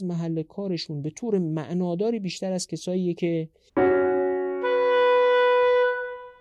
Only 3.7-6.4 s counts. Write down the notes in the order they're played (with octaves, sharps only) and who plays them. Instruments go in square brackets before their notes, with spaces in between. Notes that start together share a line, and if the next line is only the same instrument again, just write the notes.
[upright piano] C#4 F#4
[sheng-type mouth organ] B4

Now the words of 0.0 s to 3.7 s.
محل کارشون به طور معناداری بیشتر از کسایی که